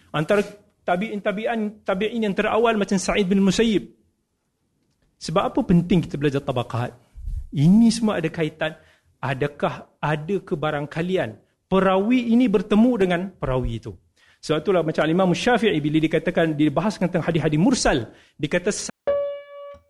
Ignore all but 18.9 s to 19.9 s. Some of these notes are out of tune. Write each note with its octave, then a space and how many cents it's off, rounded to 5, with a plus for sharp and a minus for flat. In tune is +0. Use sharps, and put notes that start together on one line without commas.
C#5 +45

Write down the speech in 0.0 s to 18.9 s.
Antara tabi'in tabi'an tabi'in yang terawal macam Sa'id bin Musayyib. Sebab apa penting kita belajar tabaqat? Ini semua ada kaitan. Adakah ada kebarangkalian perawi ini bertemu dengan perawi itu. Sebab itulah macam Imam Syafi'i bila dikatakan dibahaskan tentang hadis-hadis mursal, dikata